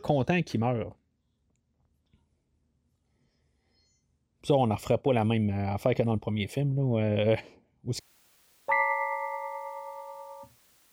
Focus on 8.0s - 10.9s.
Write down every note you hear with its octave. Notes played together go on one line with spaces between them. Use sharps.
C#5 A5 A#5 D6 B6 C7